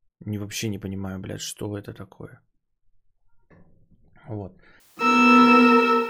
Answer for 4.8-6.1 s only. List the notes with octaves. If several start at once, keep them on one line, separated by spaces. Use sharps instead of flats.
B3 A#4 E6